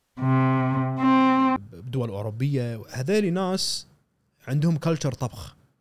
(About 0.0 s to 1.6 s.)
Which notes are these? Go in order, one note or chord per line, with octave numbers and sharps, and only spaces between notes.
C3
C4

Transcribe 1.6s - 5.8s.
بدول أوروبية هذيلي ناس عندهم culture طبخ